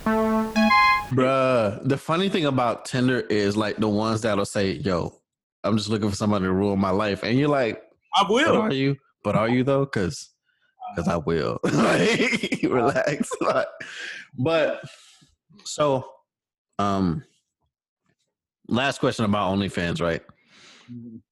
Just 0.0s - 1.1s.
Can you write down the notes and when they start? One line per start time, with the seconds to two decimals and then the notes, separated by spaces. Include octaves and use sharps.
0.06 A3
0.56 A3 G#5
0.70 C6